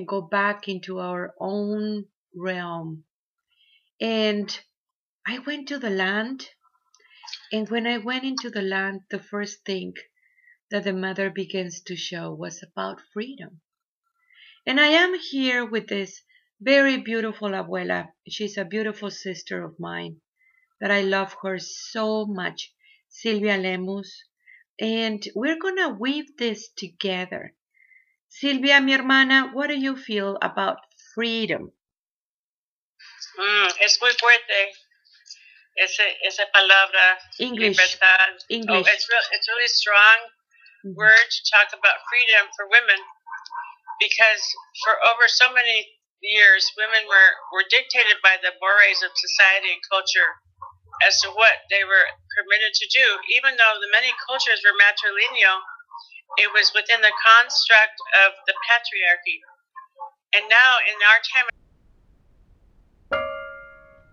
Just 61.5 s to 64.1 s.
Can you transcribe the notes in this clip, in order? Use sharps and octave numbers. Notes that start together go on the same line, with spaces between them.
C#5 D#5 D6 F6 C7